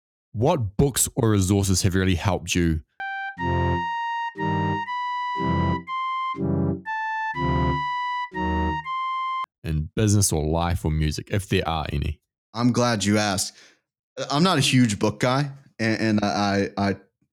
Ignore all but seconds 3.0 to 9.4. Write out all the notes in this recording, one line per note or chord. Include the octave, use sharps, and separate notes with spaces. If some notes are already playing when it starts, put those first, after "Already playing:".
Already playing: G5
F2 C3 F3 A#5
G2 D#3 G3 A#5
B5
F2 C3 E3 G3
C6
F#2 C#3 E3 G3
A5
D2 C3 F3 B5
D#2 D#3 F#3 A#5
C6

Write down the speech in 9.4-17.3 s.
in business or life or music, if there are any? I'm glad you asked. I'm not a huge book guy, and, and I I